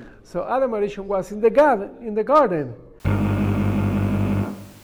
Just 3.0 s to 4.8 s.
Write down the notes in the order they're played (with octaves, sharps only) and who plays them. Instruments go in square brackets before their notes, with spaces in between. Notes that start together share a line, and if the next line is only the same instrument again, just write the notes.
[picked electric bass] G1 G#2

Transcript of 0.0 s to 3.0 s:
So Adam Arishon was in the garden, in the garden,